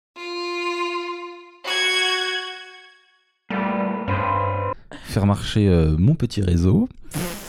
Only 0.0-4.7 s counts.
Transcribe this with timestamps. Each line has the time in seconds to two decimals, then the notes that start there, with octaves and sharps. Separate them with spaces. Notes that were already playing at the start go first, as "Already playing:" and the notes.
0.15 F4
1.64 F#4 G#6
3.50 A#2 G3 A3 B3
4.08 G2 C#4 B4 C5